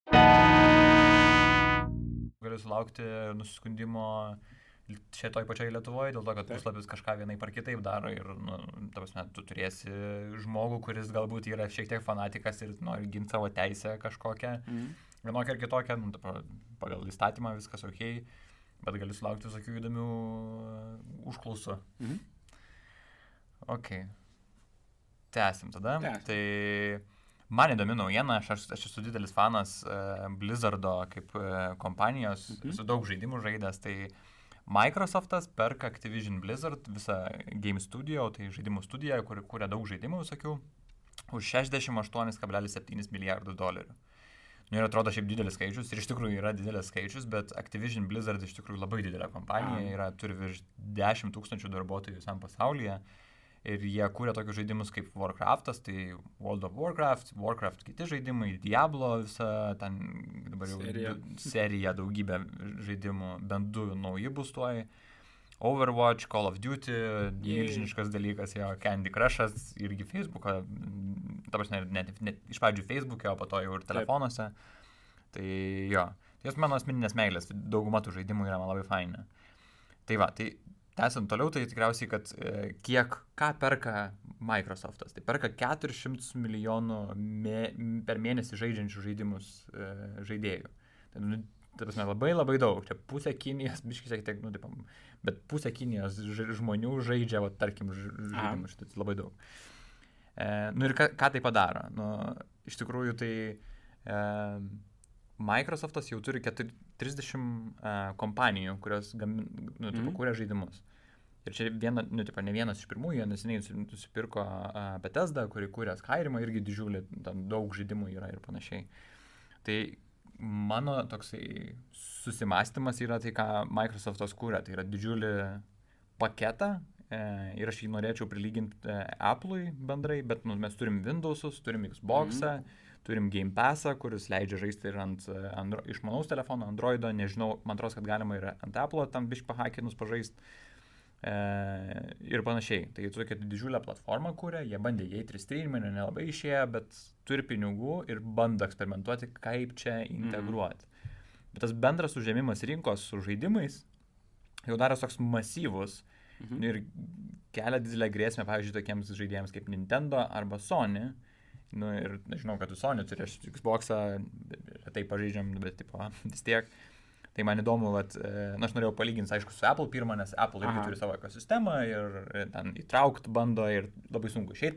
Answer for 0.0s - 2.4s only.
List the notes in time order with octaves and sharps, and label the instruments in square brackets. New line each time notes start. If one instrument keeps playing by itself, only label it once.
[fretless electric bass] A#1 D#2 [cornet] B3 [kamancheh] D#4 [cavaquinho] D#5 F#5 A5